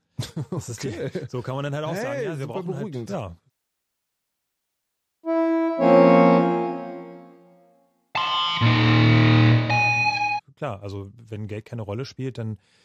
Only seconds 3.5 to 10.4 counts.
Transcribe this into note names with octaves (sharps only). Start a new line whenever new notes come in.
E4
F3 A#3 C4 C#4 C#5
A5 C6
A#2 D#4
G#5